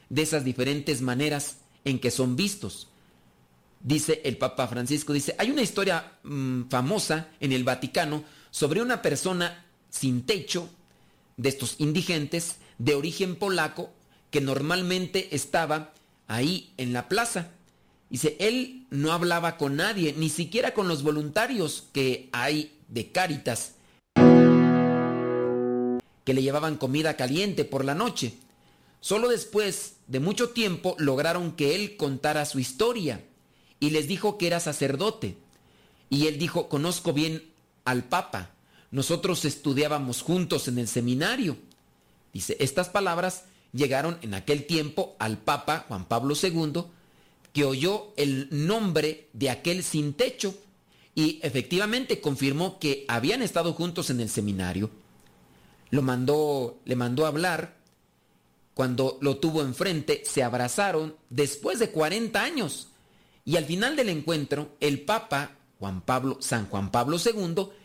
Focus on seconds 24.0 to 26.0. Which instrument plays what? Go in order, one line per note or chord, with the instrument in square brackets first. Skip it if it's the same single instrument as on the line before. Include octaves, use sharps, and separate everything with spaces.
[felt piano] B2 [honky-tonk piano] E3 B3 C#4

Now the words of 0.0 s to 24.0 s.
de esas diferentes maneras en que son vistos. Dice el Papa Francisco, dice, hay una historia mm, famosa en el Vaticano sobre una persona sin techo, de estos indigentes, de origen polaco, que normalmente estaba ahí en la plaza. Dice, él no hablaba con nadie, ni siquiera con los voluntarios que hay de Cáritas,